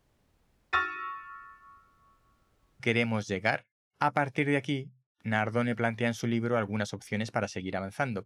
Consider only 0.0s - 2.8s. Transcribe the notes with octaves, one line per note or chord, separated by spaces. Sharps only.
C#6 E6 F6 A6 A#6 D#7